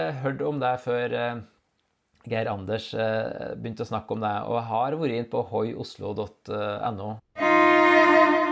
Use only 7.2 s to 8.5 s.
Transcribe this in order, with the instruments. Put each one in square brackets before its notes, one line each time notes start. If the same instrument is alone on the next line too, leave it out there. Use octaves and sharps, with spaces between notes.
[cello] D#4 F4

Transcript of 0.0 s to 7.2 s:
hørt om deg før Geir Anders eh, begynte å snakke om det, og har vært inn på hoioslo.no.